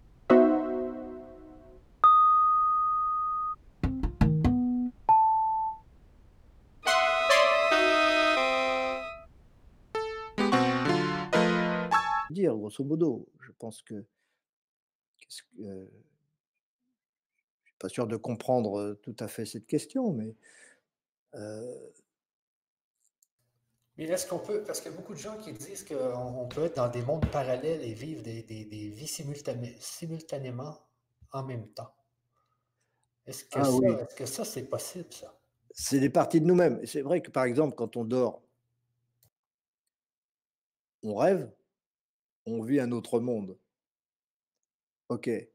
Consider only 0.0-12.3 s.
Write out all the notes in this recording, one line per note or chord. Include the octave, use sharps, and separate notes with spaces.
B3 D#4 F#4 C5 E5
D#6
C4
F4
D#3
B3
A5
E5 F#5 C6 D#6
C#5 D5 C6
D#4 F#4
C4
A4
G#3 B3 G4
B2 C4 F#5 C#6
D3 F#3 F4
F3 A3 F4 A#4 B4 D#5
G#5 A5 C#6 E6 G#6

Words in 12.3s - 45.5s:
dire, grosso modo. Je pense que, je ne suis pas sûr de comprendre tout à fait cette question, mais mais est-ce qu'on peut, parce qu'il y a beaucoup de gens qui disent qu'on peut être dans des mondes parallèles et vivre des, vies simultanément en même temps. Est-ce que, ah ça, ça, c'est possible, ça? C'est des parties de nous-mêmes. C'est vrai que, par exemple, quand on dort, on rêve, on vit un autre monde. Ok,